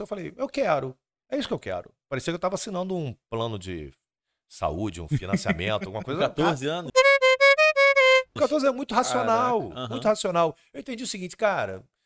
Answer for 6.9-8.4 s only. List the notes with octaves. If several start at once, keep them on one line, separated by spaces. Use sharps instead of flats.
C5
C#5
C5
C#5
D#5
C#5
C#5
C5